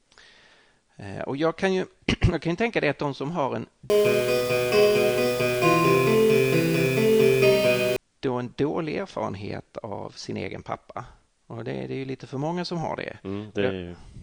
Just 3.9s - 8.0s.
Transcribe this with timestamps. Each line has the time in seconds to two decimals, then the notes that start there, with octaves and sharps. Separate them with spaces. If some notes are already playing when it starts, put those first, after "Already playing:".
Already playing: G#3
4.05 B2
4.28 B3
4.50 B2
4.72 G#3 F#4
4.95 B2
5.18 B3
5.40 B2
5.62 E3 F4
5.85 C3
6.07 A3
6.30 C3
6.53 E3
6.75 C3
6.97 A3
7.20 C3
7.42 G3 D#4
7.64 B2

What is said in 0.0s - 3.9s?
Eh, och jag kan ju jag kan tänka det att de som har en,